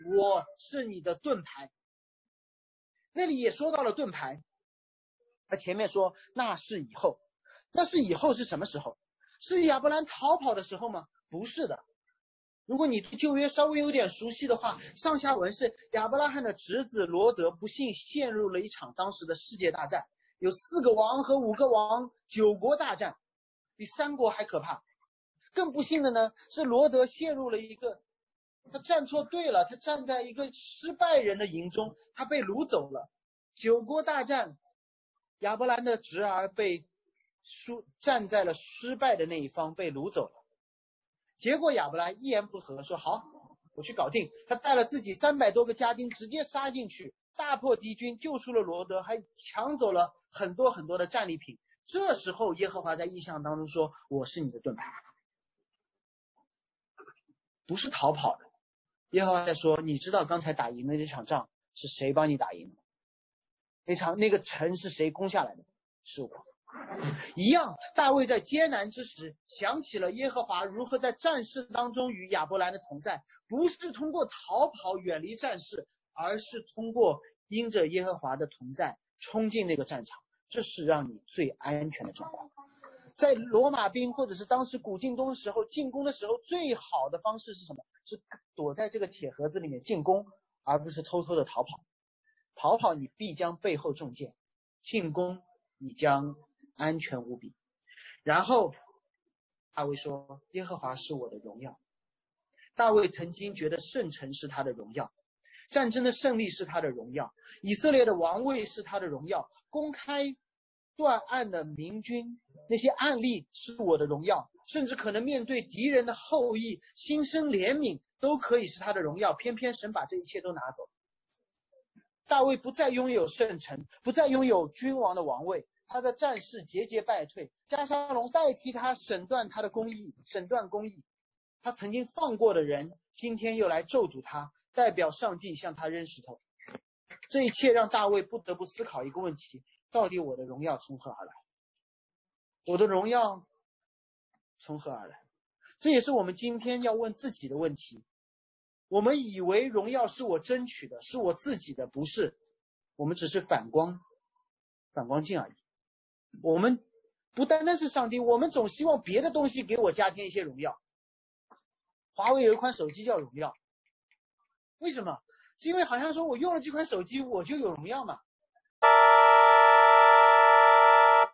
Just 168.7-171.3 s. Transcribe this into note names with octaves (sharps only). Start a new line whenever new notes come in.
A#4 D5 E5 A5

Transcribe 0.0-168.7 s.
我是你的盾牌。’那里也说到了盾牌。他前面说那是以后，那是以后是什么时候？是亚伯兰逃跑的时候吗？不是的。如果你对旧约稍微有点熟悉的话，上下文是亚伯拉罕的侄子罗德不幸陷入了一场当时的世界大战。”有四个王和五个王，九国大战，比三国还可怕。更不幸的呢，是罗德陷入了一个，他站错队了，他站在一个失败人的营中，他被掳走了。九国大战，亚伯兰的侄儿被输，站在了失败的那一方，被掳走了。结果亚伯兰一言不合说：“好，我去搞定。”他带了自己三百多个家丁，直接杀进去。大破敌军，救出了罗德，还抢走了很多很多的战利品。这时候，耶和华在异象当中说：“我是你的盾牌，不是逃跑的。”耶和华在说：“你知道刚才打赢的那场仗是谁帮你打赢的？那场那个城是谁攻下来的？是我。一样，大卫在艰难之时想起了耶和华如何在战事当中与亚伯兰的同在，不是通过逃跑远离战事，而是通过因着耶和华的同在冲进那个战场，这是让你最安全的状况。在罗马兵或者是当时古晋东的时候进攻的时候，最好的方式是什么？是躲在这个铁盒子里面进攻，而不是偷偷的逃跑。逃跑你必将背后中箭，进攻你将。安全无比。然后大卫说：“耶和华是我的荣耀。”大卫曾经觉得圣城是他的荣耀，战争的胜利是他的荣耀，以色列的王位是他的荣耀，公开断案的明君那些案例是我的荣耀，甚至可能面对敌人的后裔心生怜悯都可以是他的荣耀。偏偏神把这一切都拿走，大卫不再拥有圣城，不再拥有君王的王位。他的战士节节败退，加沙龙代替他审断他的公义，审断公义。他曾经放过的人，今天又来咒诅他，代表上帝向他扔石头。这一切让大卫不得不思考一个问题：到底我的荣耀从何而来？我的荣耀从何而来？这也是我们今天要问自己的问题。我们以为荣耀是我争取的，是我自己的，不是。我们只是反光，反光镜而已。我们不单单是上帝，我们总希望别的东西给我加添一些荣耀。华为有一款手机叫荣耀，为什么？是因为好像说我用了这款手机我就有荣耀嘛。